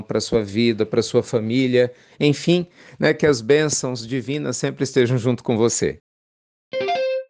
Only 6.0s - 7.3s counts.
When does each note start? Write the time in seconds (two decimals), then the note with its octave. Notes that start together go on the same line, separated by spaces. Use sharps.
6.73 C5
6.81 G4
6.88 F5
6.95 C5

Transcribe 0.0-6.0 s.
para a sua vida, para a sua família, enfim, né, que as bênçãos divinas sempre estejam junto com você.